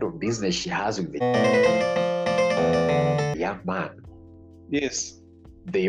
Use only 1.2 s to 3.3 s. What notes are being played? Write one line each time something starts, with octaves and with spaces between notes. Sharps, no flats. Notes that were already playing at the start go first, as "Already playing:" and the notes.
Already playing: B2
A2 D5
C5
B4
F3 C5
D5
F3
F3 D5
C5
D5
E2
D5
D3
A4